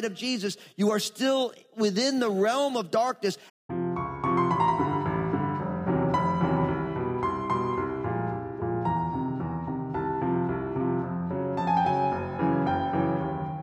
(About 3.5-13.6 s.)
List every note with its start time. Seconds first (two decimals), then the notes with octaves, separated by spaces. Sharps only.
3.69 C3 F3
3.96 C#2 C#6
4.24 C3 F3 C#6
4.37 C6
4.51 A1 B5
4.60 A#5
4.68 B5
4.78 G2 D3 G3
5.06 A1
5.32 G2 D3 G3
5.60 F1
5.86 E2 C3 D#3 F#3
6.14 F1 B5
6.41 E2 C3 D#3 F#3
6.68 C2
6.96 B2 G3
7.22 C2 C6
7.50 B2 G3 C6
7.77 C2
8.04 A#2 F3 G#3
8.31 C2
8.59 A#2 F3 G#3
8.85 E2 A#5
9.13 C3 D#3
9.40 E2
9.67 C3 D#3
9.94 C2 A5
10.21 C3 F3
10.49 C2
10.76 C3 F3
11.03 F2
11.30 C#3 F#3
11.57 F2 A5
11.67 G#5
11.77 G5
11.85 C#3 F#3 G#5
12.12 F#1
12.39 F#2 C#3 E3
12.66 F#1 G5
12.93 F#2 C#3 E3
13.20 D#2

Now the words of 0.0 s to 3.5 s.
of Jesus, you are still within the realm of darkness.